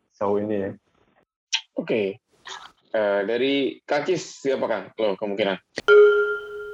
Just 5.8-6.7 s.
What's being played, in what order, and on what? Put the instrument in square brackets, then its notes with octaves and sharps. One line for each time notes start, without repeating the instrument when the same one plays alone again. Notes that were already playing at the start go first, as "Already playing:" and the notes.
[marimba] G#4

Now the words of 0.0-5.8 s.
jauh ini ya. Oke. Okay. uh, eh, dari Kakis siapa kan lo kemungkinan.